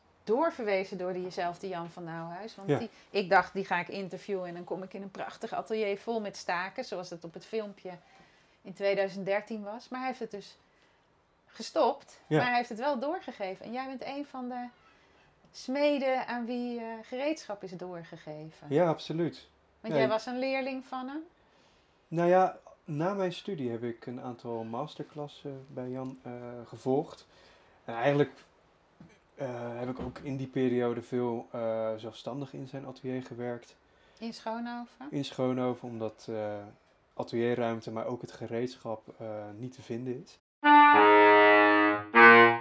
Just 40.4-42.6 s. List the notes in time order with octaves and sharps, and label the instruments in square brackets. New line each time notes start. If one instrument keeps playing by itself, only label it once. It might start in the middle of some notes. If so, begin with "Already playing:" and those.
[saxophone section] D4
G#2
A#2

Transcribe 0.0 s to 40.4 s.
doorverwezen door diezelfde Jan van Nouwhuis. Want Ja. die, ik dacht, die ga ik interviewen en dan kom ik in een prachtig atelier vol met staken. Zoals het op het filmpje in 2013 was. Maar hij heeft het dus gestopt. Ja. Maar hij heeft het wel doorgegeven. En jij bent een van de smeden aan wie eh, gereedschap is doorgegeven. Ja, absoluut. Want jij was een leerling van hem. Nou ja, na mijn studie heb ik een aantal masterklassen bij Jan eh, gevolgd. En eigenlijk eh, heb ik ook in die periode veel eh, zelfstandig in zijn atelier gewerkt. In Schoonhoven. In Schoonhoven, omdat atelierruimte, maar ook het gereedschap niet te vinden is.